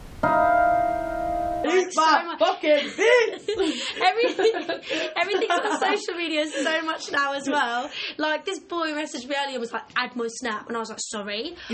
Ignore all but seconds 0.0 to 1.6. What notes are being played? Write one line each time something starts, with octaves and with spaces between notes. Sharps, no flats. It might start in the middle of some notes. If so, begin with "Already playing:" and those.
D#4 E4 F5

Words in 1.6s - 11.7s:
Like, so much. fucking bitch. everything, everything's on social media so much now as well. Like this boy messaged me earlier and was like, "Add my snap," and I was like, "Sorry."